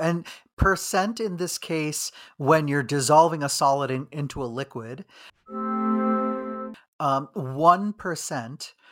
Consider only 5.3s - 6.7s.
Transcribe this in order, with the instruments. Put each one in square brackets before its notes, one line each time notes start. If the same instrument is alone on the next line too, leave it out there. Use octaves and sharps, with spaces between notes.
[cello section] A3 C4 [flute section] G4 C5 E6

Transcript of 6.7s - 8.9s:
um, 1%